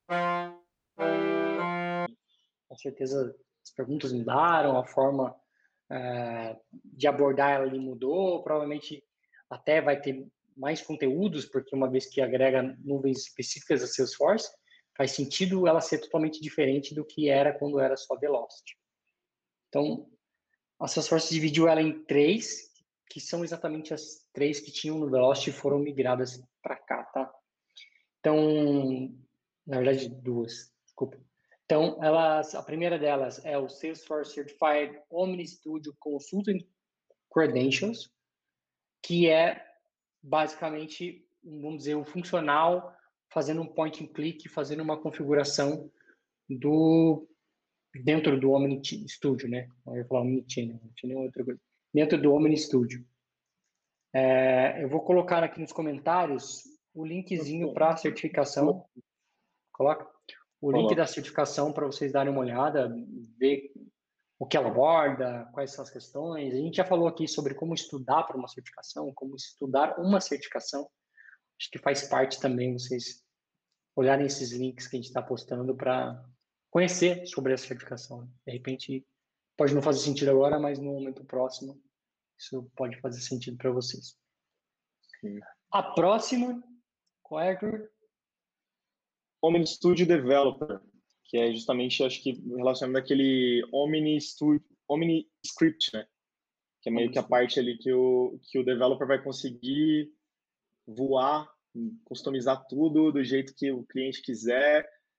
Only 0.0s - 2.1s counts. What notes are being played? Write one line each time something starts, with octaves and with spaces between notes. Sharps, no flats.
F3
E3 G3
F3